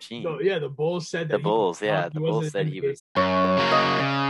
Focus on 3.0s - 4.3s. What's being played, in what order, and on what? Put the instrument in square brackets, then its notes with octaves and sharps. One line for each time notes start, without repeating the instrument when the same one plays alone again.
[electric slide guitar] F#2 [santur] C#5
[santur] C#5
[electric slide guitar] C#3 F#3 A#3
[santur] D#5
[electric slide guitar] C#3 [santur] D5